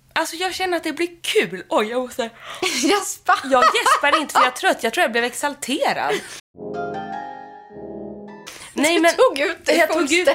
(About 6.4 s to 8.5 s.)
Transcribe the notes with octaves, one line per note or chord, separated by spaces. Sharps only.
F2 C3 D#3 G#3
D#5 F5
G5 A5
G#5 A#5
D2 C3 E3 G#3
A5 B5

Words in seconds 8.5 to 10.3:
Nej, du men, tog ut dig jag tog ut mig.